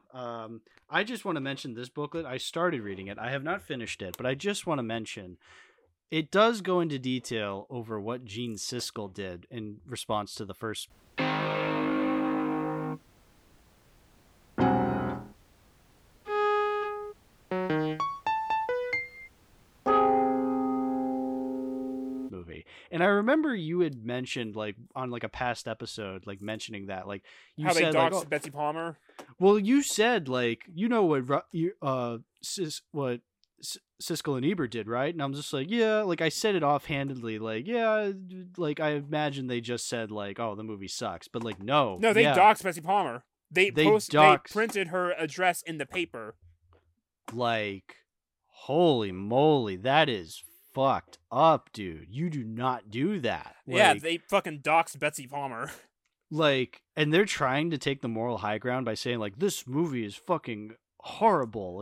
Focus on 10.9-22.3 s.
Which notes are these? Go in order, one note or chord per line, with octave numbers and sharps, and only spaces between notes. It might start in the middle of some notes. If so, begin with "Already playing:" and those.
D#3 C4
E1 C2 F#3 C4 F#5 G#5
G#4
F#3
D#3
C#6
A5
A5
B4
C7
C3 G#4